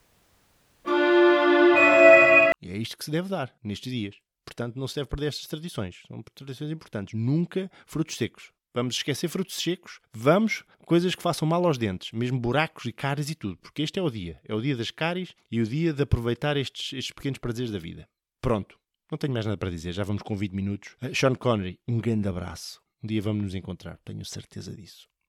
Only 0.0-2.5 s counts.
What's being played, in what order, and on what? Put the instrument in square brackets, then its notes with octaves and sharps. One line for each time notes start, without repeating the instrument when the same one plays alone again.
[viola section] D4 F4 [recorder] D6
[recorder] C#5 [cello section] E5 [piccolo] D#7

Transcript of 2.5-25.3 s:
E é isto que se deve dar nestes dias. Portanto, não se deve perder estas tradições. São tradições importantes. Nunca frutos secos. Vamos esquecer frutos secos. Vamos coisas que façam mal aos dentes, mesmo buracos e cáries e tudo, porque este é o dia. É o dia das cáries e o dia de aproveitar estes, estes pequenos prazeres da vida. Pronto. Não tenho mais nada para dizer, já vamos com 20 minutos. Uh, Sean Connery, um grande abraço. Um dia vamos nos encontrar, tenho certeza disso.